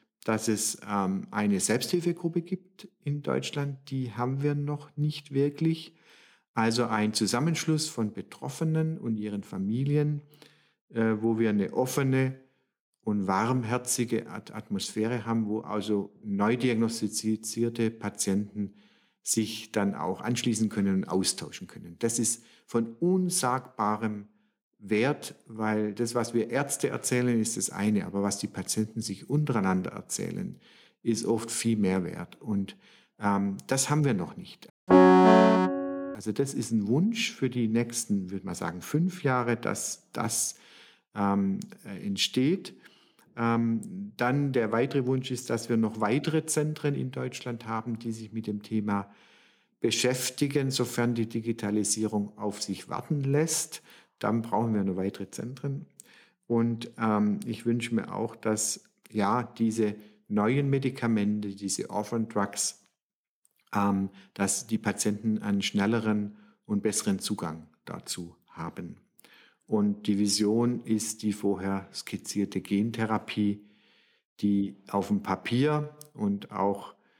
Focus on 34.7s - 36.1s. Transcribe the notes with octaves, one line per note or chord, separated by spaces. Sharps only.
F#3 C#4 F#4
A3